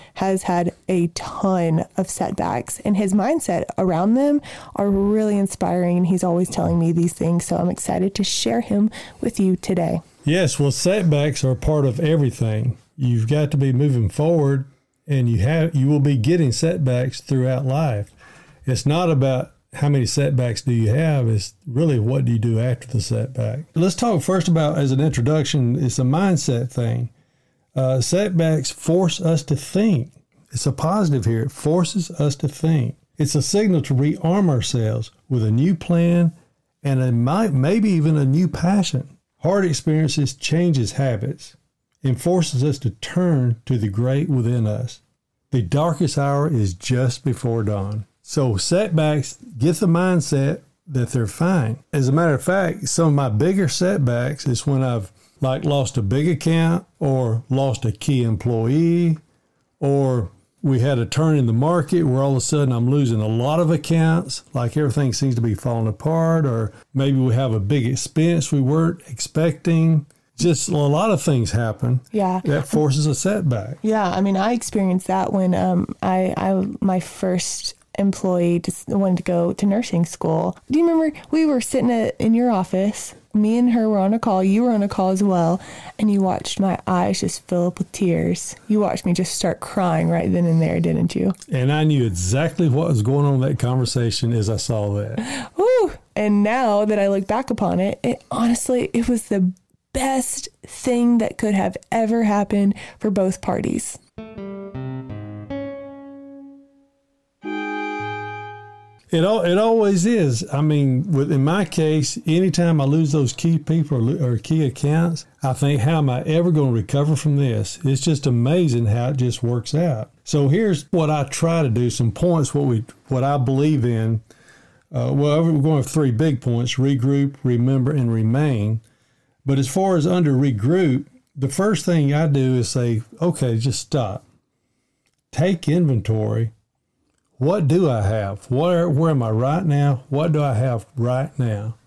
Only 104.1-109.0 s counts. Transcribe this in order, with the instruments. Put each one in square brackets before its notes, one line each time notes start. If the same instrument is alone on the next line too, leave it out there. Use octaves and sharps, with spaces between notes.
[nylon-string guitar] A3
G3
C3
G#2
C#4
[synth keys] G#3 D#4 F#4 [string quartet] G#4 G5
[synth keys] A2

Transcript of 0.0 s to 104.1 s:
has had a ton of setbacks, and his mindset around them are really inspiring. And he's always telling me these things. So I'm excited to share him with you today. Yes, well, setbacks are part of everything. You've got to be moving forward, and you have you will be getting setbacks throughout life. It's not about how many setbacks do you have is really what do you do after the setback. Let's talk first about as an introduction. It's a mindset thing. Uh, setbacks force us to think. It's a positive here. It forces us to think. It's a signal to rearm ourselves with a new plan and a maybe even a new passion. Hard experiences changes habits and forces us to turn to the great within us. The darkest hour is just before dawn. So setbacks get the mindset that they're fine. As a matter of fact, some of my bigger setbacks is when I've like lost a big account or lost a key employee or we had a turn in the market where all of a sudden I'm losing a lot of accounts, like everything seems to be falling apart, or maybe we have a big expense we weren't expecting. Just a lot of things happen. Yeah. That forces a setback. Yeah, I mean, I experienced that when um, I, I my first employee just wanted to go to nursing school. Do you remember we were sitting at, in your office? Me and her were on a call. You were on a call as well, and you watched my eyes just fill up with tears. You watched me just start crying right then and there, didn't you? And I knew exactly what was going on in that conversation as I saw that. Woo! And now that I look back upon it, it honestly it was the best thing that could have ever happened for both parties.